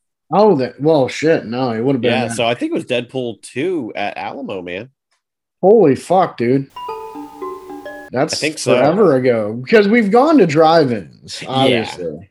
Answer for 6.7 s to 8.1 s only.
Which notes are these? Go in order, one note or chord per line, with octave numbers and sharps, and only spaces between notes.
B5
A4 A5
D4
F#4
D4
D5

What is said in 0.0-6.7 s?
Oh that well shit no it would have been Yeah, that. so I think it was Deadpool 2 at Alamo, man. Holy fuck, dude!